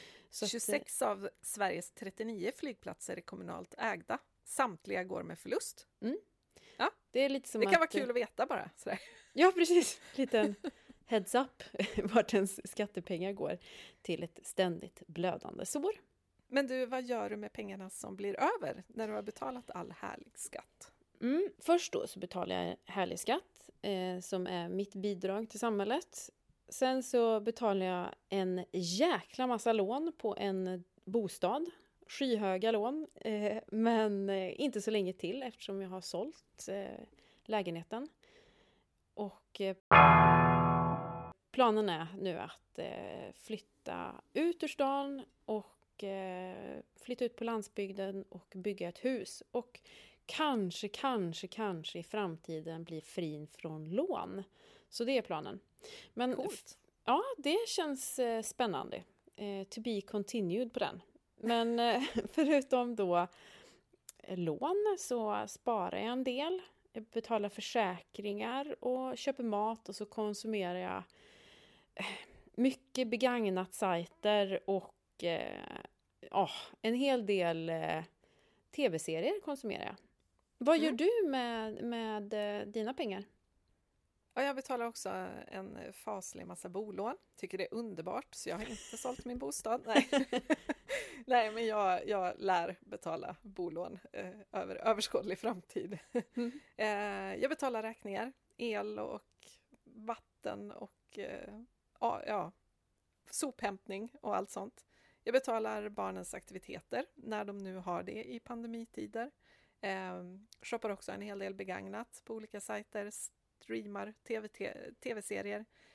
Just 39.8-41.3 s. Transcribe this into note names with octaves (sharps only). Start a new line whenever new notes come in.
E2 B2 D3 F4 G#5